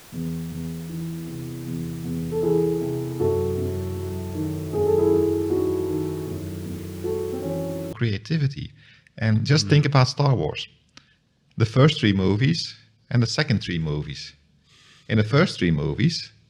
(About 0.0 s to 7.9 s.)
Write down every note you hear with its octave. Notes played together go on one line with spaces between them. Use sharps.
E2
E2
E3
C3
E2
E2
A4
E3 E4 G#4
C3
F#2 F#4 A4
F#2
F#3
D#3
F#2 G#4
A4
E4 G#4
F#2
F#3 D#4 F#4
D#3
F#2
F#2
G#3 F#4 A4
C4
E3 C#4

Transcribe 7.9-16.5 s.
creativity. And just mm. think about Star Wars. The first three movies and the second three movies. In the first three movies,